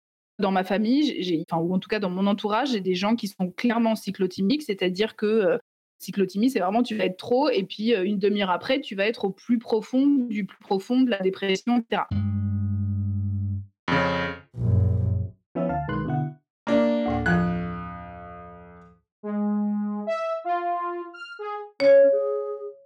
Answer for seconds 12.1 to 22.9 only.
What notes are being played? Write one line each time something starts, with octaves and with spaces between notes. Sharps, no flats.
G2 G#3
F2 C#3
A#1 F#2
F3 B3 C#4 E4 E5
D2 F5 A5
B1 D#3 G#3 B4 C6 F#6
B2 D3 E4 F#5
A#3 D4
D2 A2 G5
F2 F3 F#6
G#3
E5
F4
F6
G#4
C#4 C#5
G#4